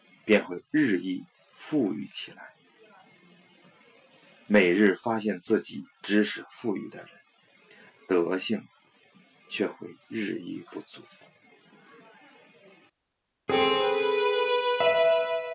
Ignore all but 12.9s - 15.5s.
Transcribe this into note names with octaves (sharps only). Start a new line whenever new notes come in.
C4 G#4 A4
B4
E5